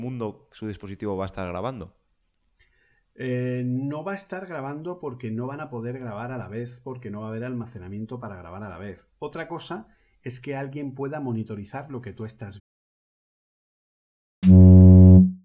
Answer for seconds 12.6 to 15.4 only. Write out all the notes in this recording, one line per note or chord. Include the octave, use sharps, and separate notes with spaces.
F#2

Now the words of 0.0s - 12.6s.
mundo, su dispositivo va a estar grabando. Eh, no va a estar grabando porque no van a poder grabar a la vez, porque no va a haber almacenamiento para grabar a la vez. Otra cosa es que alguien pueda monitorizar lo que tú estás